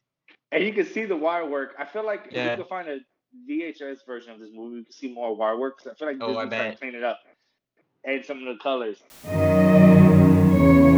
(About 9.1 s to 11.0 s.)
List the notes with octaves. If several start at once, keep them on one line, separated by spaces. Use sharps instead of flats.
F#2 D#3 F#3 D#5
E2 C#3 E3 C#5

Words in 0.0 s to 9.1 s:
And you can see the wire work. I feel like Yeah. if we could find a VHS version of this movie, we could see more wire work. 'cause I feel like Oh, I Disney tried to clean it up. And some of the colors.